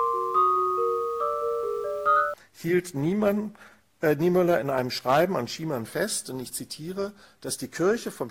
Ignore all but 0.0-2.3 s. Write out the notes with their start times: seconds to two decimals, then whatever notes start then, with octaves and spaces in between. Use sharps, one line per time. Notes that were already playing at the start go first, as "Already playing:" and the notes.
Already playing: A#4 C6 D6
0.13 F#4
0.34 F#4 C#6 D#6
0.56 F#4
0.77 A#4
0.99 A#4
1.20 D5 D6 E6
1.42 A#4
1.63 G#4
1.84 D5
2.06 D5 D#6 F6
2.16 E6 F#6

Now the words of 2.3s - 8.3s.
hielt Niemann, äh, Niemöller in einem Schreiben an Schiemann fest, und ich zitiere, dass die Kirche vom